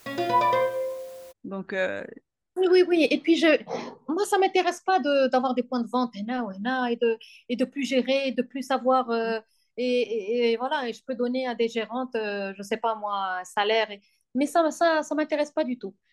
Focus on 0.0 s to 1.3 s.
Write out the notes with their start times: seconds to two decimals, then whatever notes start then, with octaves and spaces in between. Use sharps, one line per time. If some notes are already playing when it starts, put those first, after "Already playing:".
0.06 C#4
0.18 F4
0.29 B4
0.41 D5
0.53 C5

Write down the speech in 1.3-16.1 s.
Donc, euh, Oui, oui, oui. Et puis, je... moi, ça ne m'intéresse pas d'avoir des points de vente et, de, et de plus gérer, de plus savoir. Euh, et, et, voilà, et je peux donner à des gérantes, je ne sais pas moi, un salaire. Et, mais ça, ça, ça m'intéresse pas du tout.